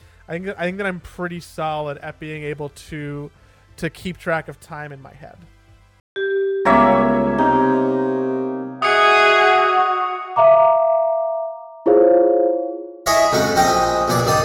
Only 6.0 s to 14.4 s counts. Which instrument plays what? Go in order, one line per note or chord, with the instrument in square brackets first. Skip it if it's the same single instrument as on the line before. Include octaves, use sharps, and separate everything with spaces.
[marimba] G4
[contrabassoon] C#2 [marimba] G3 B3 [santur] A#3 C#5 E5
[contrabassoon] C3 [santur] D#4
[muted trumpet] F#4 [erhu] G#4 [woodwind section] D#5 E5 F#5 [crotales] D#6 C#7
[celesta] E5 F5 A#5 D6
E4 F4 G#4 C5 C#5 F5
[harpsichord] E4 G#4 C#5 D#5 E5
F2 G#2 C#4 F#4
A#1 C4 C#4 D#5 G5 D#6
A#1 B2 G#4 D5 D6
F#2 D#3 D5 A5 D#6